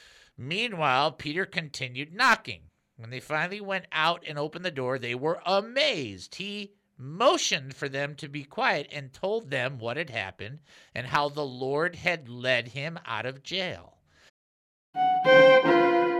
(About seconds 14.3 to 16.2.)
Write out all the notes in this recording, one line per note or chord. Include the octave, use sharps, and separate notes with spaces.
F#5
C5 G5
F4 B4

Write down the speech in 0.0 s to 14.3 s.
Meanwhile, Peter continued knocking. When they finally went out and opened the door, they were amazed. He motioned for them to be quiet and told them what had happened and how the Lord had led him out of jail.